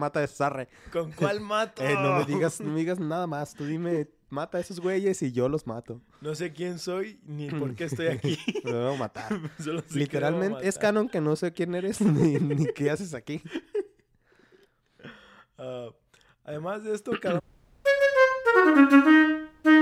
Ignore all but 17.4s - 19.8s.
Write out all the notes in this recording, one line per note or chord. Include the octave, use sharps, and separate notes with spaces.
C#5
C#5
C5
A#4
F#4
D#4
C#4
C#4
D#4
D#4